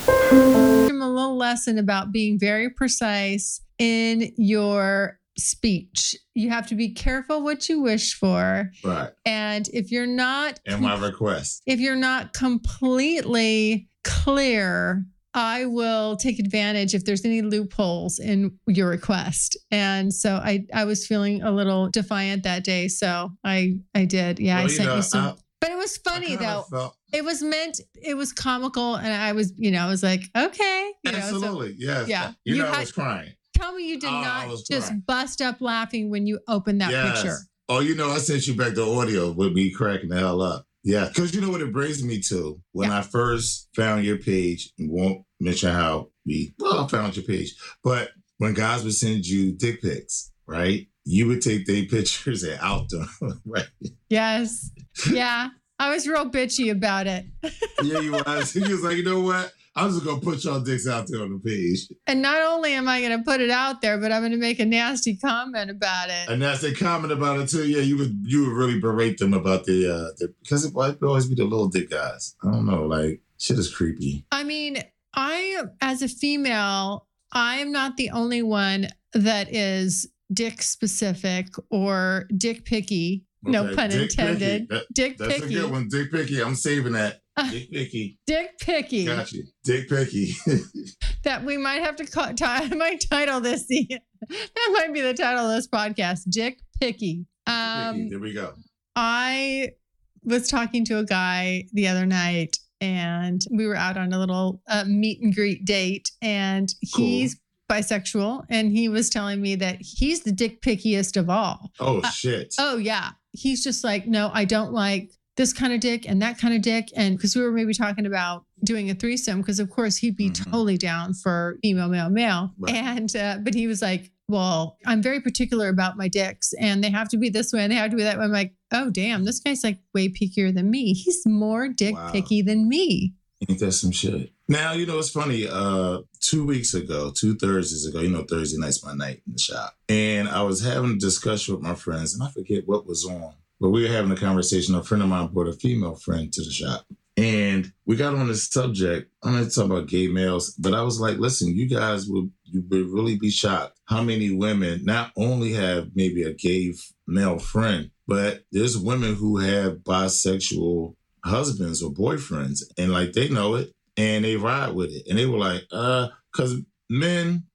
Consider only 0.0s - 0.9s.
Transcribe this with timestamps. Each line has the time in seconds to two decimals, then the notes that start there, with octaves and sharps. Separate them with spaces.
0.08 C5
0.31 C4
0.54 A3